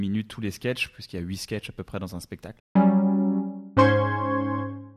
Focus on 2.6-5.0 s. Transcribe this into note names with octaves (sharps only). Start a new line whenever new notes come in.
F#3 G3 C#4
G#2 C#4 C5 C6 C#6 G#6